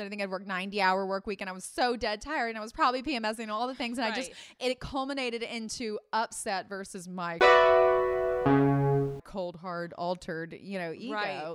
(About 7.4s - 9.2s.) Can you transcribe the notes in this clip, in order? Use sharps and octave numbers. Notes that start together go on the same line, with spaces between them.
F#4 B4 D5 E5
C#3